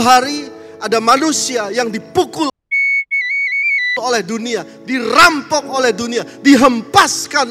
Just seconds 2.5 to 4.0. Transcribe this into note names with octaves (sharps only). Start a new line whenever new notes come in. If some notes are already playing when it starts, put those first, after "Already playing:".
C#7
C#7
B6
C#7
B6
C#7
D7
C#7
B6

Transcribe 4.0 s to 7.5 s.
oleh dunia, dirampok oleh dunia, dihempaskan